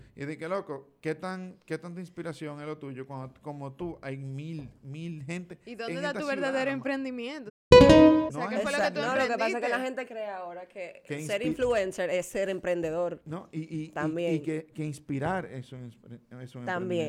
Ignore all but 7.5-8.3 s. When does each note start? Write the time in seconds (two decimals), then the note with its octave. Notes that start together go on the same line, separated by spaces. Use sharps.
7.72 B4
7.81 C#4
7.89 D#4